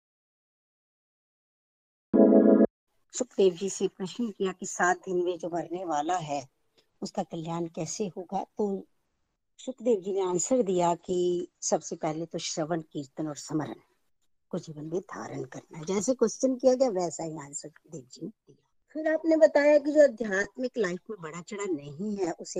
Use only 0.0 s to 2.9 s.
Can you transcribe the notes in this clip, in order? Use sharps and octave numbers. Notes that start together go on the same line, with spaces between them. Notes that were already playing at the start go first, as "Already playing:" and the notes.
G#3 A3 B3 C#4 E4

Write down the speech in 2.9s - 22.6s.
सुखदेव जी से प्रश्न किया कि सात दिन में जो मरने वाला है, उसका कल्याण कैसे होगा? तो सुखदेव जी ने आंसर दिया कि सबसे पहले तो श्रवण, कीर्तन और स्मरण, को जीवन में धारण करना है। जैसे क्वेश्चन किया गया, वैसा ही आंसर देव जी ने दिया। फिर आपने बताया कि जो आध्यात्मिक लाइफ में बड़ा चढ़ा नहीं है, उसे